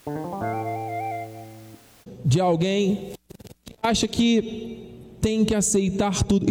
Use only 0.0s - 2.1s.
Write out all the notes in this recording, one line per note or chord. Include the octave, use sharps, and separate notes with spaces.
D3
D#3
F3
G3
A2 A3 F5
G5
F5
G5
F5
G5
F5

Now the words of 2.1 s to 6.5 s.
de alguém que acha que tem que aceitar tudo.